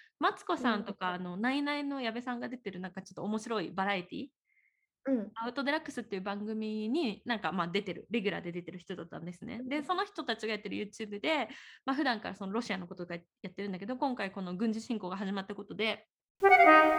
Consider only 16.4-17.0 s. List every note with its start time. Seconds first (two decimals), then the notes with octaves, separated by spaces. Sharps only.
16.42 G4
16.50 F#5
16.58 F5
16.66 D#4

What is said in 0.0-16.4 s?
マツコさんとかあのナイナイの矢部さんが出てるなんかちょっと面白いバラエティ。うん。アウトデラックスっていう番組になんかまあ出てる、レギュラーで出てる人だったんですね。で、その人たちがやってる YouTube で、まあ普段からそのロシアのことがやってるんだけど、今回この軍事侵攻が始まったことで、